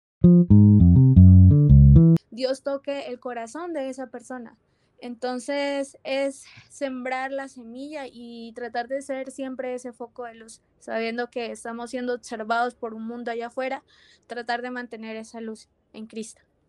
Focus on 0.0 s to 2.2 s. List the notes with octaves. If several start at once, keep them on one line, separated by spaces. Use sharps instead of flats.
F3
G#2
F2
C3
F#2
D3
C#2
E3